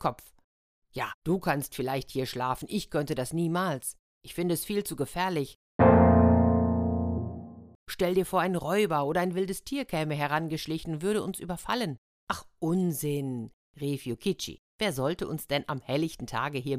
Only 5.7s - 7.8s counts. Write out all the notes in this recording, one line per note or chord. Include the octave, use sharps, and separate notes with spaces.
F2 A#2 A3 F4 C5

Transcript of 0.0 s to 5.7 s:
Kopf. Ja, du kannst vielleicht hier schlafen, ich könnte das niemals. Ich finde es viel zu gefährlich.